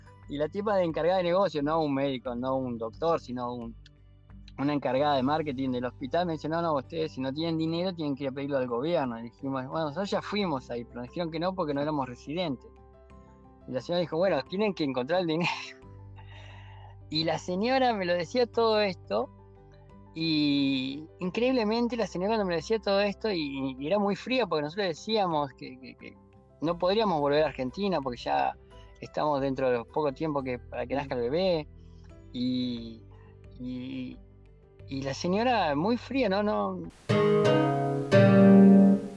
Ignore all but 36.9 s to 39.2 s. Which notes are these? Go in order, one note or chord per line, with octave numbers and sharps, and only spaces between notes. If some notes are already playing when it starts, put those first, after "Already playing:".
D#3 G#3 G#4
C#3 B3 D#4
A#2 C#3 G3